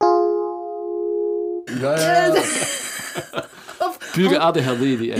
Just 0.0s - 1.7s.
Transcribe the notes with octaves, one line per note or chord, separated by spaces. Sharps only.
F4 G#4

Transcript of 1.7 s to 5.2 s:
Ja, ja, ja. of, Pure ADHD die eigenlijk.